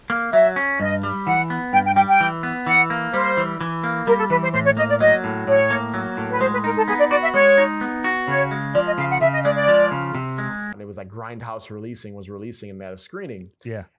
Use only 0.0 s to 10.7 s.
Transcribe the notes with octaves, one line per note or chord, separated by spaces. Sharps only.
A#3
F#3 E5
C#4
G2 D#5
G3
E3 F#5
B3
G2 G5
G5
G3 G5
G5
E3
B3
E3 F#5
A#3
G3 C5
E3
E3
A#3
G3 A#4
A4
E3 B4
C5
A2 C5
C#5
A#3 D#5
D5
F#3 D#5
A2
A2 C#5
A#3
F#3
A2
B4
G#3 C5
B4
D#4 A#4
A4
B3 G#4
D5
F#4 D5
E5
G#3 C#5
D#4
B3
F#4
C#3 C#5
G#3
F3 D5
D#5
C#3 F5
F#5
C#3 E5
D#5
G#3 D5
D5
F3
C#3
C3
G#3